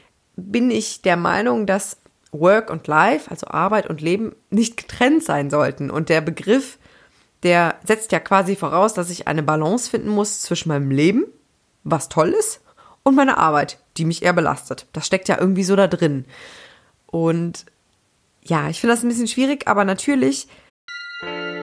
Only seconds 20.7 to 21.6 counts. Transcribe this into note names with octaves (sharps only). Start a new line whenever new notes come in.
F6 B6
F3 D4 A4